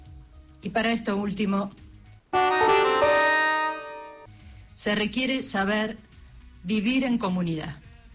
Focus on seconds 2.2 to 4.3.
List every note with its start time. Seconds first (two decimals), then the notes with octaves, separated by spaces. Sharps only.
2.33 D4 F#4
2.50 D#4
2.61 A4
2.68 D4 G4
2.84 C4
3.01 D#4 D5